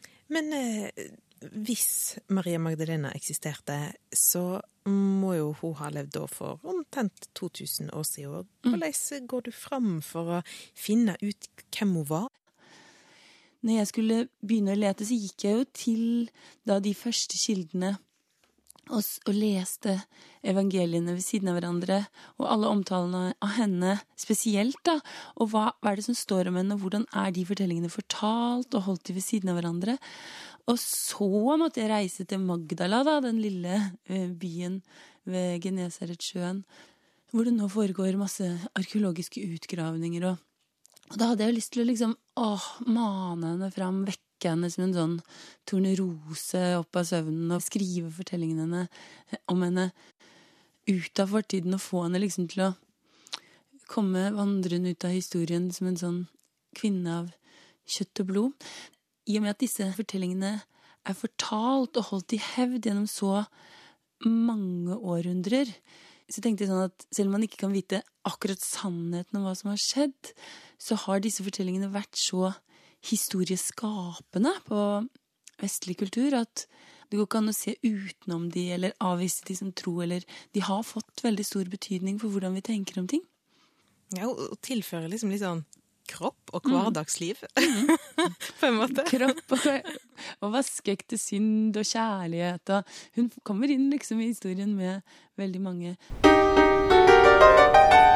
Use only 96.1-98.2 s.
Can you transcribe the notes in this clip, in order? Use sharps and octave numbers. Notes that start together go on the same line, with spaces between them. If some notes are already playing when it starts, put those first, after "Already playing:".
D#4 G4
D#4 G4
F#4 A4
G4 A#4
A#4 D5
C5 D#5
D5 F#5
D#5 G5
F#5 A5